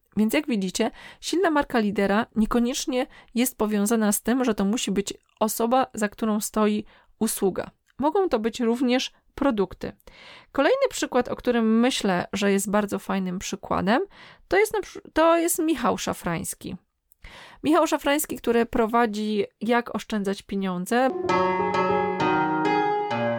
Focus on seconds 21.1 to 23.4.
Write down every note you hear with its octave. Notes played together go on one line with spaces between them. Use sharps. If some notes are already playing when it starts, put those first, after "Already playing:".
Already playing: F4 F#4
F4
F#3 F#4
G#4
F#3
G#4
D#3 F#4
G#4
A#2